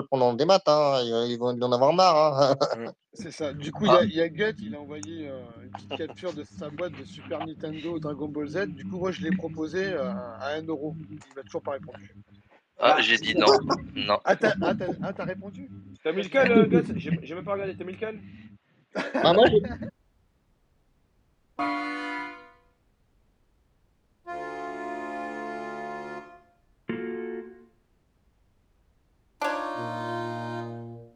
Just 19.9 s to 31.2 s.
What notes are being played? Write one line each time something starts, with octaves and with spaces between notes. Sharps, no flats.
B3 D4 F4 F5 C#6 D#6
D2 F4
A#3 F4 F#4 A4
D4 D#4 F4 C#5
A#2